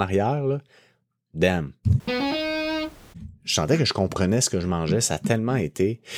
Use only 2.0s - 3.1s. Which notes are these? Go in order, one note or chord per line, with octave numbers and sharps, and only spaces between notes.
B3
C#4
D#4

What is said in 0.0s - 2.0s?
arrière là. Damn.